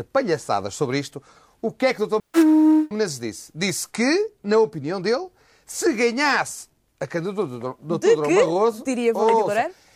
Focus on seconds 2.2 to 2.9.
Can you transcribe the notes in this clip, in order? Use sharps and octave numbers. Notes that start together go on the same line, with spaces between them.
E4
D#4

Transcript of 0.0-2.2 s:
palhaçadas sobre isto. O que é que o Dr.